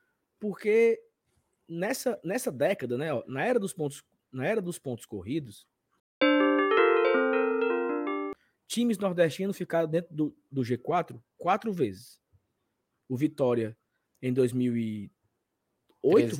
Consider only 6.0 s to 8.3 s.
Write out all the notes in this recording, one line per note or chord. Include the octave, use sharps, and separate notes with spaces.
D4 C5
G4
G4
A4
F4 A#4
A4
C5
C4
A4 A#4
C4
A#4
F4
D4
G4